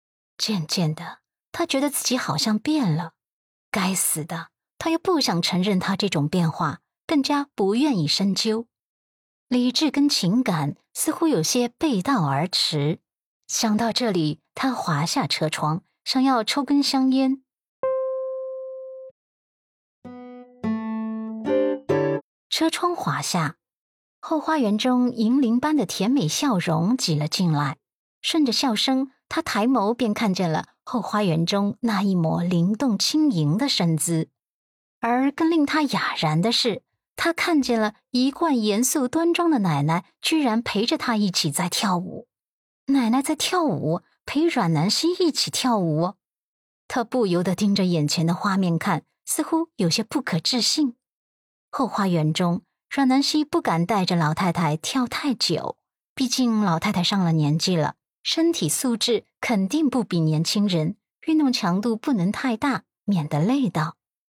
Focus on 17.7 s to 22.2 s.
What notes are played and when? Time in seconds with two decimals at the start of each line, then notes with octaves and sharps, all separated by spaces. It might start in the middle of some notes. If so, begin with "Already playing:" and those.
17.83 C5
20.05 B3
20.64 A3
21.45 C#4 D4 G4 C5
21.89 D3 E4 G4 A4 C#5